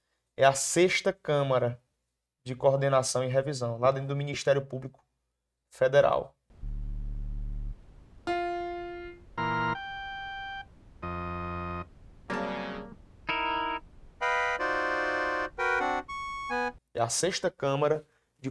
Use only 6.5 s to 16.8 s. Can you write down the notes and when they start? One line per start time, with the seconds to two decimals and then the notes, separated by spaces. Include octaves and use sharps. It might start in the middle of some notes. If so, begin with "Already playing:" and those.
6.62 D1
8.27 F4
9.38 A#2 E3 A#5 C6 F6
9.75 G5
11.03 F2 D#5
12.30 C#3 F#3 G3 A#3 C4 A5
13.29 D#4 E4 A#4
14.21 B4 D#5 F5 G5 B5
14.59 D#4 F4 F#4 C5 D5
15.58 F#4 A#4 B4 G5
15.80 C4 D4 F#4 F#5
16.09 C#6
16.50 B3 G#5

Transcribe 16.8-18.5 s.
É a sexta Câmara de